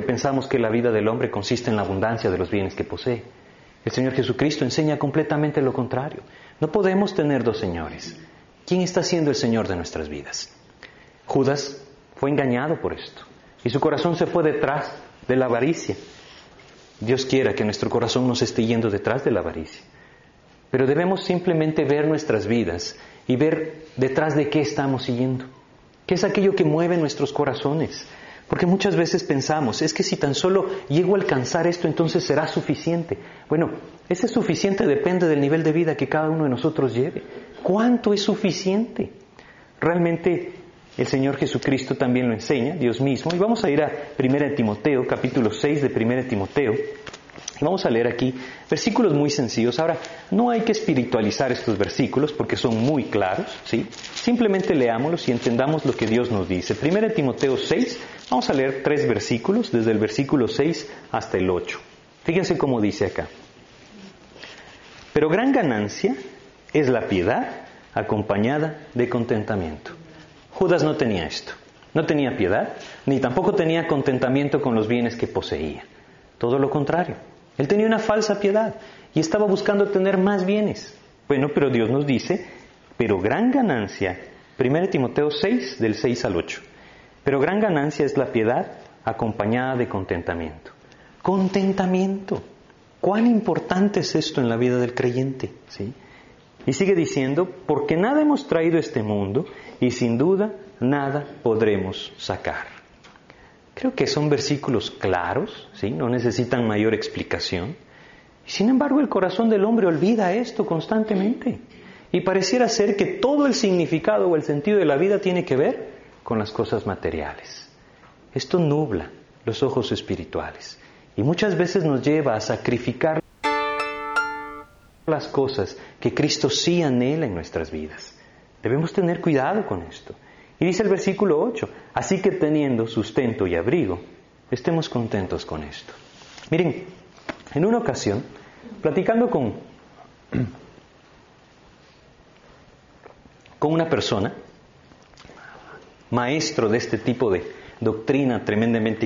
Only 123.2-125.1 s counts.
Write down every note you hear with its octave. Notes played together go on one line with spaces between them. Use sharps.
D4 A4 A5
E6
F6